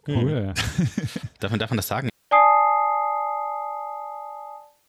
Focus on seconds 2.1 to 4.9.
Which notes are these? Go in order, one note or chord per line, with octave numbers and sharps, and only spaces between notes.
D5 G#5 A5 D#6 C7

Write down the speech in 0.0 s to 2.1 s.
Cool. Darf man, darf man das sagen?